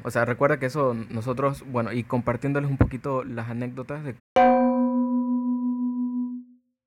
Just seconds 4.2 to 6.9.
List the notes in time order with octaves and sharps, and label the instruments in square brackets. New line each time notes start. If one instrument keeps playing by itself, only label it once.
[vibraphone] B3 [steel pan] C5 [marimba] F#5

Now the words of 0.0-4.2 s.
O sea, recuerda que eso nosotros, bueno, y compartiéndoles un poquito las anécdotas